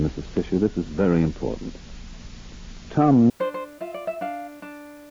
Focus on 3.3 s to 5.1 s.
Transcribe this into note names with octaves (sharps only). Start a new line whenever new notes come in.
D4 C5
C5
F4 E5
D5
E5
D4 F5
D4